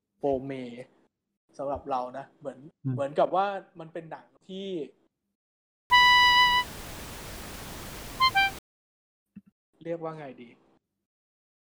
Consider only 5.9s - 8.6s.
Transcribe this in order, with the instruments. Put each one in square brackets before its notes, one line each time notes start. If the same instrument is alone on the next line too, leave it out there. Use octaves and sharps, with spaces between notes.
[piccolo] B5
C6
G5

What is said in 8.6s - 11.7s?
เรียกว่าไงดี